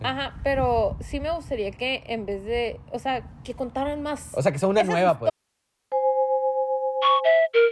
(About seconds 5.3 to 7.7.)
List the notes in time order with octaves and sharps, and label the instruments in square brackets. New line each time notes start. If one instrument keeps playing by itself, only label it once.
[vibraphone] C5 G#5
[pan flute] C#6
E5
A#4